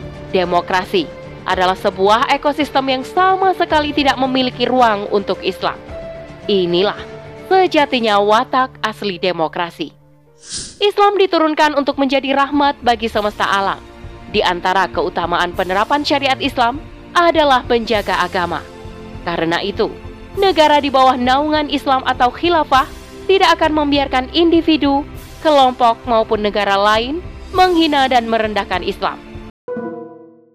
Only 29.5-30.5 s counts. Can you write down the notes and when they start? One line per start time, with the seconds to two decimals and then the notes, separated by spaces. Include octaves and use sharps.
29.68 B4
29.76 A#3
29.85 E4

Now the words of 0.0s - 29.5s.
demokrasi adalah sebuah ekosistem yang sama sekali tidak memiliki ruang untuk Islam. Inilah sejatinya watak asli demokrasi. Islam diturunkan untuk menjadi rahmat bagi semesta alam. Di antara keutamaan penerapan syariat Islam adalah penjaga agama. Karena itu, negara di bawah naungan Islam atau khilafah tidak akan membiarkan individu, kelompok, maupun negara lain menghina dan merendahkan Islam,